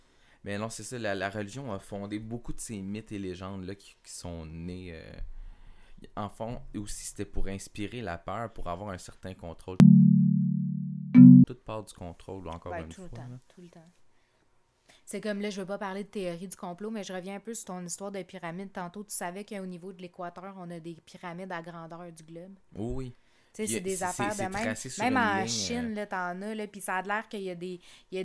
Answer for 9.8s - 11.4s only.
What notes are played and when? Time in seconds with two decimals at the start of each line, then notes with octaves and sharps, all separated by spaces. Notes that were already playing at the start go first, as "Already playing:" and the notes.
Already playing: D3 F#3 A3
11.15 C#3 F#3 B3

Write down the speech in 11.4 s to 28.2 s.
Toute part du contrôle, encore Ouais, une tout fois. le temps, tout le temps. C'est comme là, je veux pas parler de théorie du complot, mais je reviens un peu sur ton histoire de pyramide. Tantôt, tu savais qu'au niveau de l'équateur, on a des pyramides à grandeur du globe. Oui, oui. Tu sais, Puis, c'est des affaires de même. Même en ligne, Chine, euh. là, t'en as, là, puis ça a l'air qu'il y a des, il y a